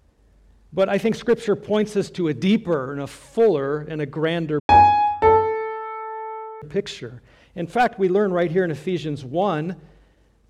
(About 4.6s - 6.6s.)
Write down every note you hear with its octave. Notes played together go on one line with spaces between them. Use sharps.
G#5
A4